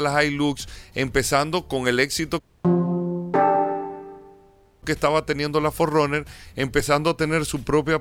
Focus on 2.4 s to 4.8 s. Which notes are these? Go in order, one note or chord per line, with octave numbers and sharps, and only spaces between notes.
F3
D4 G4 A4